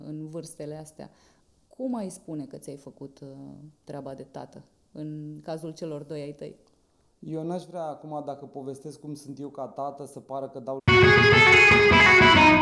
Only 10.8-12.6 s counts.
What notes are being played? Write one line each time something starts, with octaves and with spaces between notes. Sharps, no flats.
F#4
G#4
G#4
A4
F#4
G#4
G#4
E4
G#4
F#4
E4
D#4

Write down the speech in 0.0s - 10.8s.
în vârstele astea. Cum ai spune că ți-ai făcut uh, treaba de tată în cazul celor doi ai tăi? Eu n-aș vrea acum, dacă povestesc cum sunt eu ca tată, să pară că dau